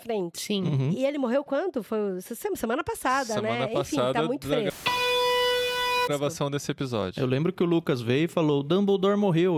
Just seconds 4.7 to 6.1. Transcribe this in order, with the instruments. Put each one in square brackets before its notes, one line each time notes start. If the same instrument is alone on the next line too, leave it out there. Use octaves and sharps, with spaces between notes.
[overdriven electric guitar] B4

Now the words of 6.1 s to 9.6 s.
gravação desse episódio. Eu lembro que o Lucas veio e falou: o Dumbledore morreu.